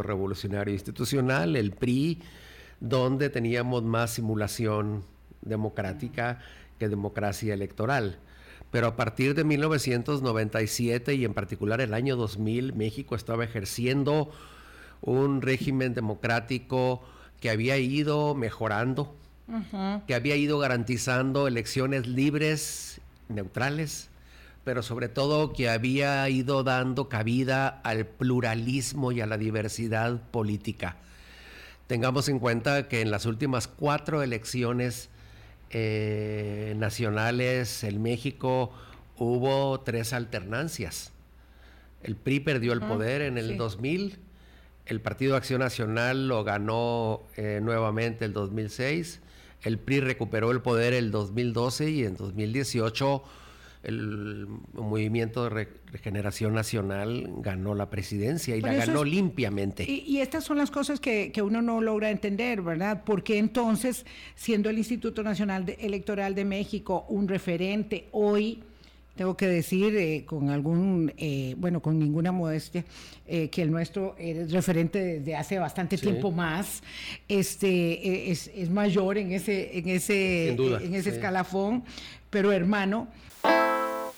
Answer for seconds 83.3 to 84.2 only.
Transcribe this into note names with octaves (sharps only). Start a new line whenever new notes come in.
A3 C4 E4